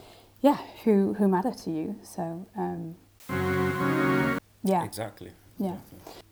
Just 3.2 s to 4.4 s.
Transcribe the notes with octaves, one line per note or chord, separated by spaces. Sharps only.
F#2 C#3 F#3 C4
C4
C4
D#2 C#3 F#3 C#4
D#4
A#3 C#4
C#4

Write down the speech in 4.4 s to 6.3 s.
yeah. Exactly. Yeah.